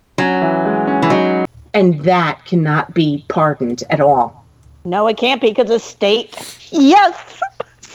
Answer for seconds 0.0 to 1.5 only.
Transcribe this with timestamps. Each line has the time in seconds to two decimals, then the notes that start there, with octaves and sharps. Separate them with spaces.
0.18 F#3 C#4
0.42 E3
0.65 G#3
0.87 C#4
1.02 E3
1.10 F#3 D#4